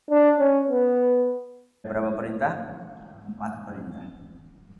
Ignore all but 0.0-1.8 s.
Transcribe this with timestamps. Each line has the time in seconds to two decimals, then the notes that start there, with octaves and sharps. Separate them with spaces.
0.10 D4
0.40 C#4
0.69 B3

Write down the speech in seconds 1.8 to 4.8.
berapa perintah? Empat perintah.